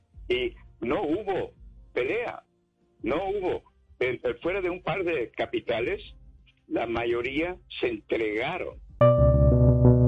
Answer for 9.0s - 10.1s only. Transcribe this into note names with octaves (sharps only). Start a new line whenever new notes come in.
B2 D5
C#2
C#2
B2
B2
B2